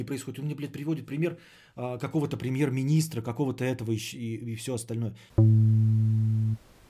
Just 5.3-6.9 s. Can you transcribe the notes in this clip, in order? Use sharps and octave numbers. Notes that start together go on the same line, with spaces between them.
A2